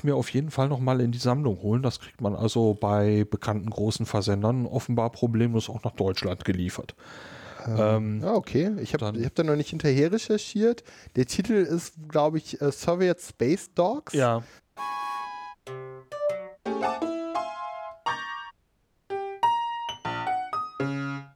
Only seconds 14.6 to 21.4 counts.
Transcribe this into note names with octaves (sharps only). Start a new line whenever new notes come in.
G#5 B5 C#6
C3
D5
F#3
A3 C#4 G4 G#4
C5 E5 F#5 G#5 A5 D6
E4
E5 F5 G#5 C6
A#5 C#6 D6 G6 A6 A#6
G4
A#5
F#7
A#1
F#5
D#6
C#3